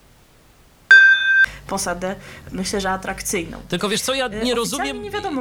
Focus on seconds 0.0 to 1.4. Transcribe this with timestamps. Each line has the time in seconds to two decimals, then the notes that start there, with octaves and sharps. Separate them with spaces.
0.91 G6